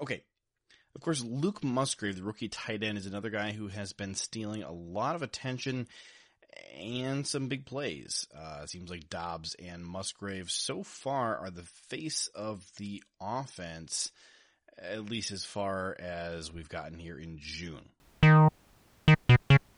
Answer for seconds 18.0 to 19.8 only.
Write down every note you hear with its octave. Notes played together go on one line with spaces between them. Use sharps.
D#3
D#3
B2
C#3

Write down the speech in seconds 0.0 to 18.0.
Okay, of course, Luke Musgrave, the rookie tight end, is another guy who has been stealing a lot of attention and some big plays. Uh, seems like Doubs and Musgrave so far are the face of the offense, at least as far as we've gotten here in June.